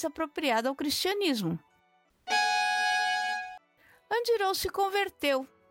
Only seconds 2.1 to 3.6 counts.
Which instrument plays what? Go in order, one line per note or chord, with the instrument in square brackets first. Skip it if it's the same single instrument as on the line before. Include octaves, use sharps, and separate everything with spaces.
[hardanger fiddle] F#5 G#5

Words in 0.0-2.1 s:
apropriado ao cristianismo.